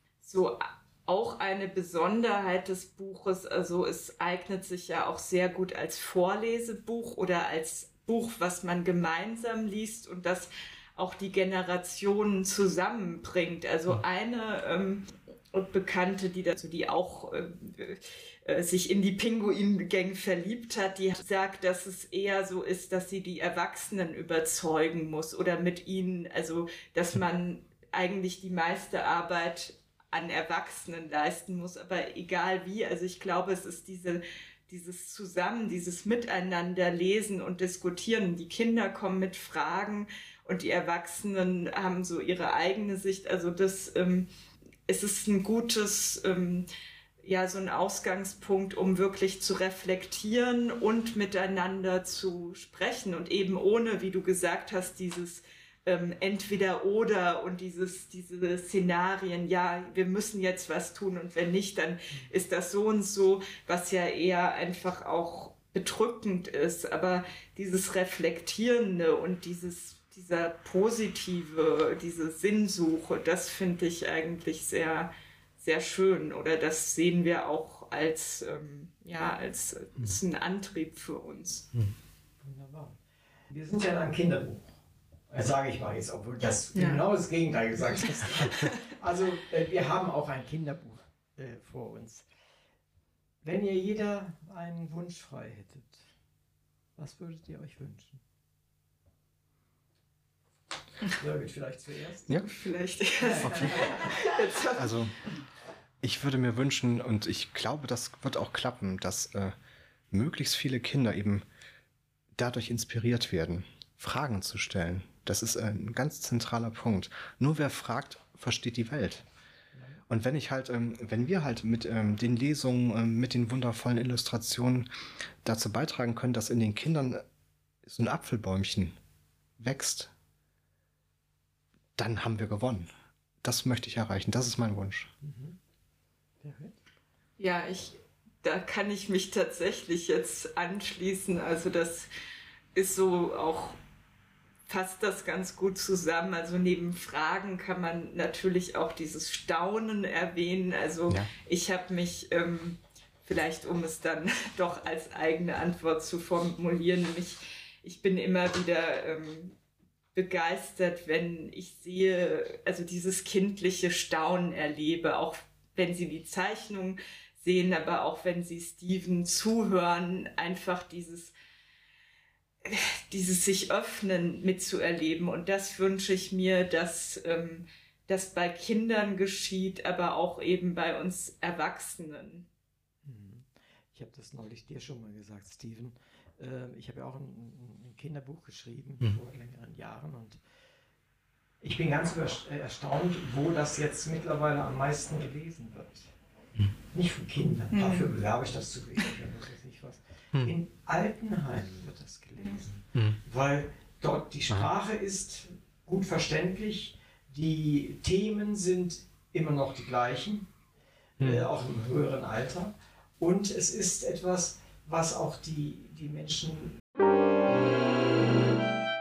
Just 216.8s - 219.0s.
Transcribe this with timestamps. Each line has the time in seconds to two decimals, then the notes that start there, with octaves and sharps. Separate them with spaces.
217.00 G2 G3 C#4 D4 G4 A#4 C5
217.45 B2 E4 F6
218.16 G3 A3
218.56 E5 G5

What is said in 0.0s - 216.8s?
so auch eine Besonderheit des Buches. Also es eignet sich ja auch sehr gut als Vorlesebuch oder als Buch, was man gemeinsam liest und das auch die Generationen zusammenbringt. Also eine ähm, Bekannte, die dazu, die auch äh, äh, sich in die Pinguin-Gang verliebt hat, die sagt, dass es eher so ist, dass sie die Erwachsenen überzeugen muss oder mit ihnen, also dass man eigentlich die meiste Arbeit an Erwachsenen leisten muss, aber egal wie, also ich glaube, es ist diese dieses Zusammen, dieses Miteinander lesen und diskutieren. Die Kinder kommen mit Fragen und die Erwachsenen haben so ihre eigene Sicht. Also das, ähm, es ist ein gutes, ähm, ja, so ein Ausgangspunkt, um wirklich zu reflektieren und miteinander zu sprechen und eben ohne, wie du gesagt hast, dieses ähm, entweder oder und dieses, diese Szenarien, ja, wir müssen jetzt was tun und wenn nicht, dann ist das so und so, was ja eher einfach auch bedrückend ist. Aber dieses Reflektierende und dieses, dieser positive, diese Sinnsuche, das finde ich eigentlich sehr, sehr schön. Oder das sehen wir auch als, ähm, ja, als, als einen Antrieb für uns. Wunderbar. Wir sind ja ein Kinderbuch. Das sage ich mal jetzt, obwohl das ja. genau das Gegenteil gesagt ist. Also, äh, wir haben auch ein Kinderbuch äh, vor uns. Wenn ihr jeder einen Wunsch frei hättet, was würdet ihr euch wünschen? Birgit, vielleicht zuerst? Ja, vielleicht. Okay. also, ich würde mir wünschen, und ich glaube, das wird auch klappen, dass äh, möglichst viele Kinder eben dadurch inspiriert werden, Fragen zu stellen, das ist ein ganz zentraler Punkt. Nur wer fragt, versteht die Welt. Und wenn ich halt, ähm, wenn wir halt mit ähm, den Lesungen, ähm, mit den wundervollen Illustrationen dazu beitragen können, dass in den Kindern so ein Apfelbäumchen wächst, dann haben wir gewonnen. Das möchte ich erreichen. Das ist mein Wunsch. Mhm. Ja, ich, da kann ich mich tatsächlich jetzt anschließen. Also das ist so auch fasst das ganz gut zusammen. Also neben Fragen kann man natürlich auch dieses Staunen erwähnen. Also ja. ich habe mich ähm, vielleicht, um es dann doch als eigene Antwort zu formulieren, nämlich ich bin immer wieder ähm, begeistert, wenn ich sehe, also dieses kindliche Staunen erlebe, auch wenn sie die Zeichnung sehen, aber auch wenn sie Steven zuhören, einfach dieses dieses sich öffnen mitzuerleben. Und das wünsche ich mir, dass ähm, das bei Kindern geschieht, aber auch eben bei uns Erwachsenen. Mhm. Ich habe das neulich dir schon mal gesagt, Steven. Ähm, ich habe ja auch ein, ein Kinderbuch geschrieben mhm. vor längeren Jahren und ich bin ganz äh, erstaunt, wo das jetzt mittlerweile am meisten gelesen wird. Mhm. Nicht von Kindern, mhm. dafür bewerbe ich das zu wenig. was. Mhm. In Altenheimen wird das gelesen, mhm. weil dort die Sprache ist gut verständlich, die Themen sind immer noch die gleichen, mhm. äh, auch im höheren Alter. Und es ist etwas, was auch die, die Menschen